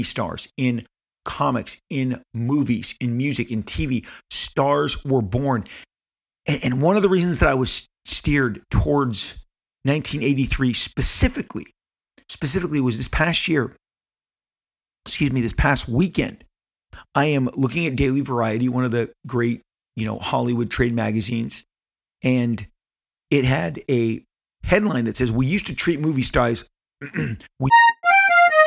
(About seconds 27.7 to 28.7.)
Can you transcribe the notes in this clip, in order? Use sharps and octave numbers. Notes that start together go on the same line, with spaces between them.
A#5
F5
G5
F5
D#5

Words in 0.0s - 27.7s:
stars in comics, in movies, in music, in TV. Stars were born. And, and one of the reasons that I was steered towards 1983 specifically, specifically was this past year, excuse me, this past weekend. I am looking at Daily Variety, one of the great you know, Hollywood trade magazines. And it had a headline that says, We used to treat movie stars, we